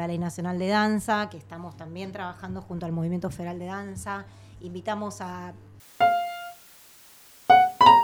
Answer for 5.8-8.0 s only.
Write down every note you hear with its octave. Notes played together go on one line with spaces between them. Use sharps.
F5
F#5
B5
A#5